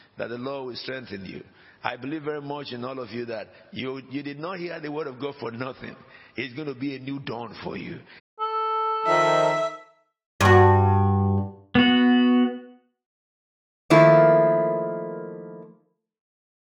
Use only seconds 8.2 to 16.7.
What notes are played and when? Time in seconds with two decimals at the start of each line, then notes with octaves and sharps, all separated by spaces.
8.40 A4
9.07 D#3 F3 D#4 E5
10.41 G2 F#4
11.75 B3 F#4
13.90 D#3 F3 A3 A#3 E4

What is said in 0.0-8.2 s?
that the Lord will strengthen you. I believe very much in all of you that you, you did not hear the word of God for nothing. It's going to be a new dawn for you.